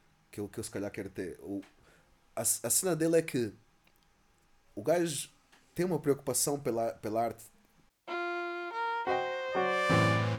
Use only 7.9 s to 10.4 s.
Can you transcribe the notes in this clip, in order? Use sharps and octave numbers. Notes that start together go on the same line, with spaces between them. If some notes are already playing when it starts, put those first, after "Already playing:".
F4
A#4
F#4 C5 D#5 G5
F#3 F#4 D5
F#2 A2 C3 E3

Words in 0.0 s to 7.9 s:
que, eu, que eu se calhar quero ter. O, a, a cena dele é que o gajo tem uma preocupação pela, pela arte